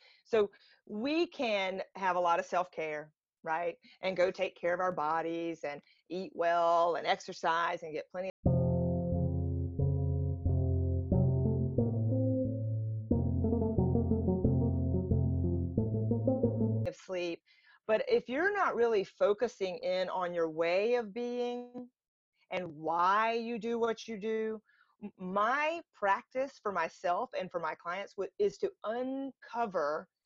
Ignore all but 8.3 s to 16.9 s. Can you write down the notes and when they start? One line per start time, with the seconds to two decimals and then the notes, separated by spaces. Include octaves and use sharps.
8.45 F2 C3 F3
9.11 F2 C#3
9.79 F2 C#3
10.45 F2 C3
11.11 F2 C3 F#3
11.45 A3
11.77 A2 A#3
12.11 C4
12.45 A2
13.11 F2 C3 A#3
13.44 A3
13.52 A#3
13.61 A3
13.77 F2 C3 F#3
13.95 A#3
14.11 A3
14.28 F#3
14.44 F2 C3 A3
14.61 A#3
14.94 F#3
15.10 F2 C3 A3
15.44 F3
15.77 A2 A3
15.94 A3
16.11 A#3
16.27 C4
16.43 A2 A#3
16.60 A3